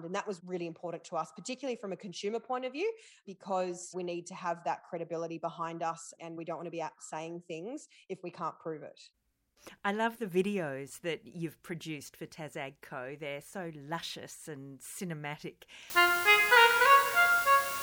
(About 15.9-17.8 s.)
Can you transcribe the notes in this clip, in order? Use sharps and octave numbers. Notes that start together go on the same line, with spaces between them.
F4
G#4
B4
A#4
B4
C#5
F5
C#5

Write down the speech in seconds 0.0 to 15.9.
And that was really important to us, particularly from a consumer point of view, because we need to have that credibility behind us and we don't want to be out saying things if we can't prove it. I love the videos that you've produced for Tas Ag Co. They're so luscious and cinematic.